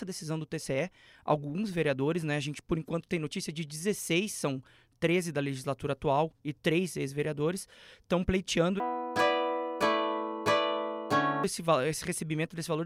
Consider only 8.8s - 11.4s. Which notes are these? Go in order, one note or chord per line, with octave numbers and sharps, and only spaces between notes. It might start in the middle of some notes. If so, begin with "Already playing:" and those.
Already playing: B3 E4 B4
B3 E4 B4 D5
A3 E4 B4 D5
A3 E4 B4 D5
D3 A3 C#4